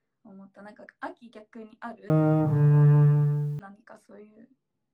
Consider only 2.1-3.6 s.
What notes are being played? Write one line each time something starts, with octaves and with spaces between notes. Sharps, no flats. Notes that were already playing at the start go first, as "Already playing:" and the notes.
Already playing: D#3
D3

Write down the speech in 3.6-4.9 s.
何かそういう。